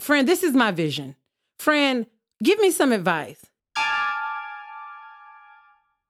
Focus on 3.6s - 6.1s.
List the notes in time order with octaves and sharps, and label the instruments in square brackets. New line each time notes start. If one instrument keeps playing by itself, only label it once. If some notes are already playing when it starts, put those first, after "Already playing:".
[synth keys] G#5 A5 D6 F6 G#6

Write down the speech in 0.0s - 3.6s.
Friend, this is my vision. Friend, give me some advice.